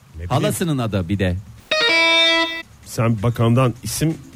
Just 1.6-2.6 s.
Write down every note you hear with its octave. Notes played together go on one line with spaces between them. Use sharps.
D#5
A#4
E4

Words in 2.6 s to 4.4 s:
Sen bakandan isim